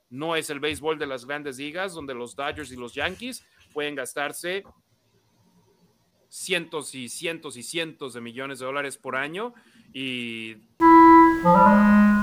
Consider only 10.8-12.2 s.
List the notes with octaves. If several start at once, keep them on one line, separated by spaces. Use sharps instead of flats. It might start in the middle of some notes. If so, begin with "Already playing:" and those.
E4
F3
G3
G#3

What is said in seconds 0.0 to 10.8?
No es el béisbol de las grandes ligas donde los Dodgers y los Yankees pueden gastarse cientos y cientos y cientos de millones de dólares por año y